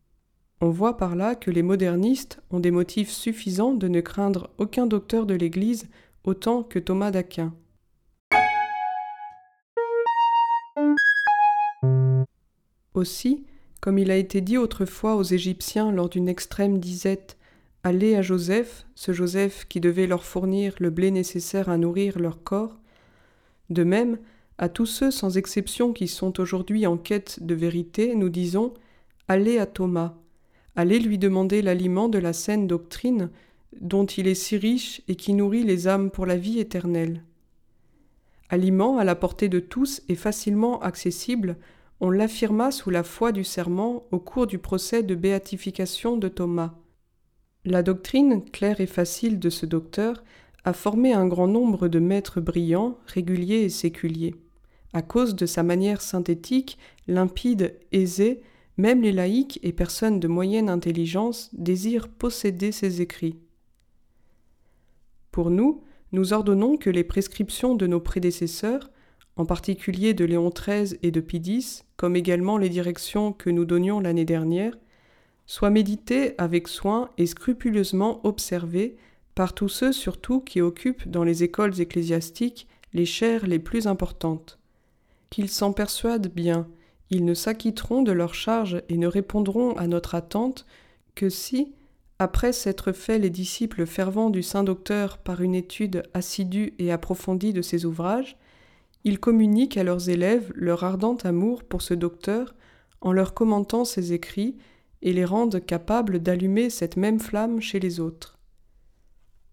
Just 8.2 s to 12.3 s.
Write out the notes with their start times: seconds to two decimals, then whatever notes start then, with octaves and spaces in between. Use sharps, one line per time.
8.32 F#5 G#5 G#6 C#7
9.77 A#4
10.06 A#5
10.76 D4
10.97 G#6
11.27 G#5
11.83 C3